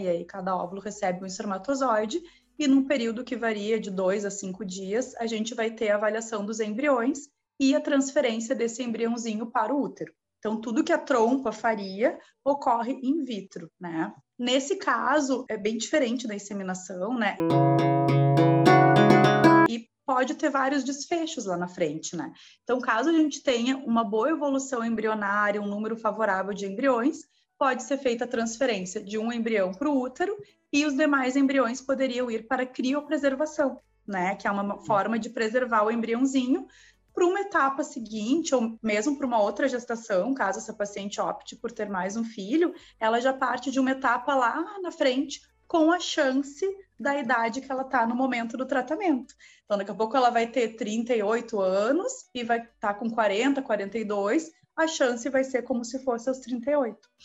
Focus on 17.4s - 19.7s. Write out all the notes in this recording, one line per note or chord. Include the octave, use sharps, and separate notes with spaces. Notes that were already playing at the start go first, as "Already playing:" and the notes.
Already playing: E3
C#3
C#3
C#3
E3
C#3 D4 F#4
G#3
D4 F#4
G#3
E4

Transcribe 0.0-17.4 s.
E aí cada óvulo recebe um espermatozoide e num período que varia de dois a cinco dias, a gente vai ter a avaliação dos embriões e a transferência desse embriãozinho para o útero. Então, tudo que a trompa faria ocorre in vitro, né? Nesse caso, é bem diferente da inseminação, né?